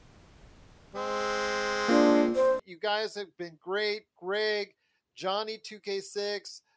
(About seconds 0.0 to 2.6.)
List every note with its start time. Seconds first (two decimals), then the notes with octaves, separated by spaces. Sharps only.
0.95 G#3 C4
1.89 A#3 D4 F4
2.36 C5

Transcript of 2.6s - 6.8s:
You guys have been great. Greg, Johnny 2K6,